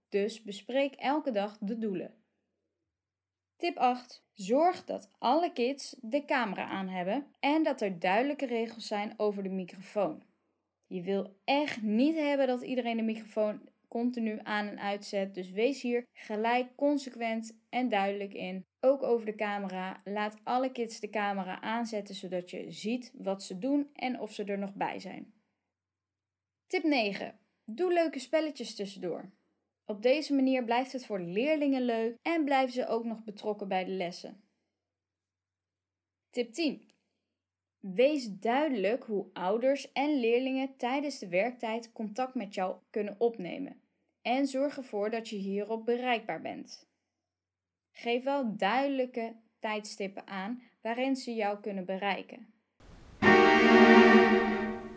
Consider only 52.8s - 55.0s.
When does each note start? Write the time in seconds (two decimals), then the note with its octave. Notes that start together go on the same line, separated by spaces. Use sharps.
53.23 A3 A#3 D#4 F#4 G4 A#4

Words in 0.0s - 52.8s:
Dus bespreek elke dag de doelen. Tip 8. Zorg dat alle kids de camera aan hebben en dat er duidelijke regels zijn over de microfoon. Je wil echt niet hebben dat iedereen de microfoon continu aan en uitzet, dus wees hier gelijk consequent en duidelijk in. Ook over de camera. Laat alle kids de camera aanzetten zodat je ziet wat ze doen en of ze er nog bij zijn. Tip 9. Doe leuke spelletjes tussendoor. Op deze manier blijft het voor leerlingen leuk en blijven ze ook nog betrokken bij de lessen. Tip 10. Wees duidelijk hoe ouders en leerlingen tijdens de werktijd contact met jou kunnen opnemen en zorg ervoor dat je hierop bereikbaar bent. Geef wel duidelijke tijdstippen aan waarin ze jou kunnen bereiken,